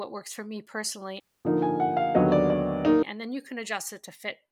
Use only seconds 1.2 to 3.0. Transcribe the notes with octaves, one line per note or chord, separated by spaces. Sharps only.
D3 F3 A#3 D#4
G#5
F#5
F5
D#2 D3 F#3 B3 D#5
D5
D5
A#3 D#4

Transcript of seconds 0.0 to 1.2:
what works for me personally,